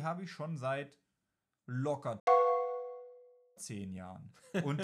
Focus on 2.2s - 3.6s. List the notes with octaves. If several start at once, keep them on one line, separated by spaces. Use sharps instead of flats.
B4 F5 F#5 C#6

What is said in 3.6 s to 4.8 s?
zehn Jahren. Und